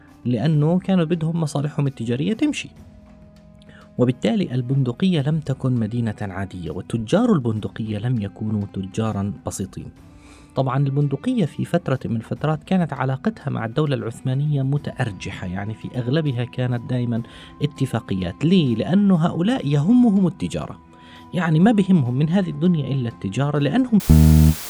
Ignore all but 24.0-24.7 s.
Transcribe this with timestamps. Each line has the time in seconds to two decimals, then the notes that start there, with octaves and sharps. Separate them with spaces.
24.09 D#2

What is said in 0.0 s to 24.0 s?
لأنه كانوا بدهم مصالحهم التجارية تمشي. وبالتالي البندقية لم تكن مدينة عادية وتجار البندقية لم يكونوا تجارا بسيطين. طبعا البندقية في فترة من الفترات كانت علاقتها مع الدولة العثمانية متأرجحة يعني في أغلبها كانت دائما اتفاقيات. ليه؟ لأن هؤلاء يهمهم التجارة. يعني ما بهمهم من هذه الدنيا إلا التجارة لأنهم